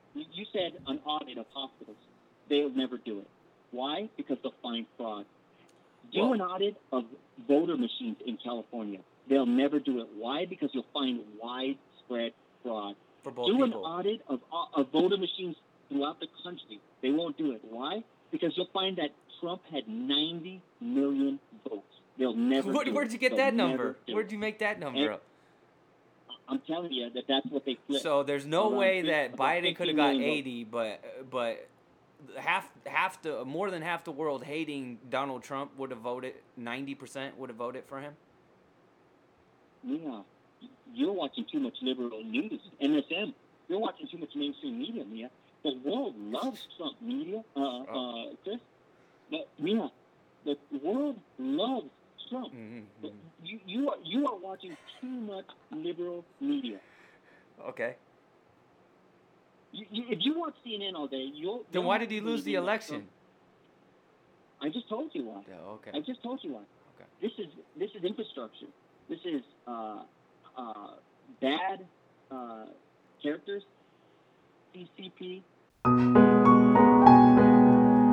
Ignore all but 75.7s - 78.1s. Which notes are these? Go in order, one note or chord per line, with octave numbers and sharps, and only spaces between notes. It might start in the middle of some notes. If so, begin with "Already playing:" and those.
B2 D#6
G#3 B3
B2 C#6
G#3 B3 A#5
G5
B2 G#5
G#3 B3
B2